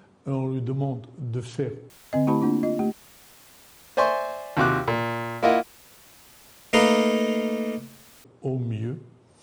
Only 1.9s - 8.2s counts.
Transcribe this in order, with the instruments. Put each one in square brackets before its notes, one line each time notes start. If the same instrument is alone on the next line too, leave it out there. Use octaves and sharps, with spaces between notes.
[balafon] D3 C4 D#5
A3 E4 G4 C5 A5 B5
A#3 D4 F4
F4 D#5
A3 G4
[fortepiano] C5 D5 E5 G#5 C6 C#6
D#2 C3 F4 F#4 D6 F#6
A#2
A#3 E4 F4 D#5 F#5
[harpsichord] A3 A#3 D#4 B4 F5 A#5